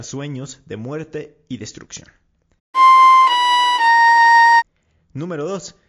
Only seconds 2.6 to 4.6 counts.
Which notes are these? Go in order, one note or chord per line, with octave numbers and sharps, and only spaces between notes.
C6
B5
A#5